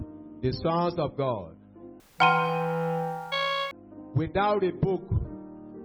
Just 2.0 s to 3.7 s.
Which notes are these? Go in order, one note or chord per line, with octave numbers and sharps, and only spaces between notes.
E3 F#5 G5 A#5 C6 F6 D#7
C#5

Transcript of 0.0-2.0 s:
the sons of God,